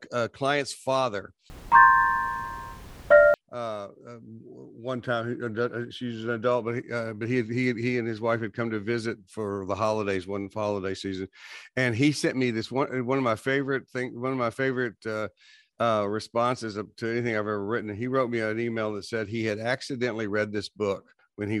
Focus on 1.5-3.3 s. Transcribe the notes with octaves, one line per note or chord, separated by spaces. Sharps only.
A#5 C6 C#6 G6 A6
D5 E5 F6 A#6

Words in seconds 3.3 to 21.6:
uh, uh, one time uh, she's an adult but he, uh, but he he he and his wife had come to visit for the holidays one holiday season and he sent me this one one of my favorite thing one of my favorite uh, uh, responses to anything I've ever written. He wrote me an email that said he had accidentally read this book when he